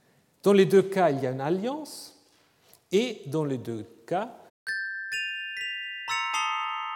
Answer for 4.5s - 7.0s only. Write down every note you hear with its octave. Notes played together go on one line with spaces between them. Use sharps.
G6 A6
A6 D#7 F7
B6 F7
A#5 C6 E6 A6 C#7 F7
A5 D#6 C7 F7 G7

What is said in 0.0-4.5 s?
Dans les deux cas, il y a une alliance. Et dans les deux cas,